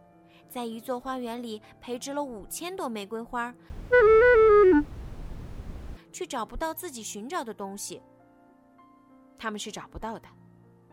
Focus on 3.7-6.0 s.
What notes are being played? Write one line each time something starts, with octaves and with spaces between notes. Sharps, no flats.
B4
G#4
A4
B4
A4
G#4
F#4
D4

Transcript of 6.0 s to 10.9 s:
却找不到自己寻找的东西。他们是找不到的。